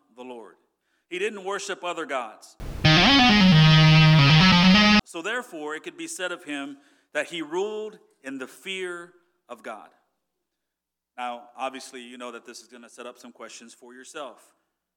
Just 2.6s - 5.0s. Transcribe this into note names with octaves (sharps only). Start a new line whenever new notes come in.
D#3
F3
C#4
B3
G#3
F#3
D#3
C#3
D#3
F#3
F3
F#3
G#3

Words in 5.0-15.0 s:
So, therefore, it could be said of him that he ruled in the fear of God. Now, obviously, you know that this is going to set up some questions for yourself.